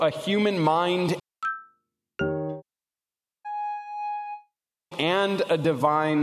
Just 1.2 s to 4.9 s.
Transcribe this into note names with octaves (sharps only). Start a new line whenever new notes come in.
E6 G6
D#3 G4 C#5
G#5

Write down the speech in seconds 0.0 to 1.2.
a human mind